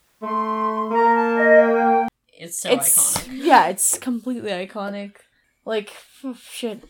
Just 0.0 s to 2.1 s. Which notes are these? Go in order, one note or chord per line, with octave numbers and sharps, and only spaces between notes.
A3 C6
A#3 A#5
A5
D#5
G5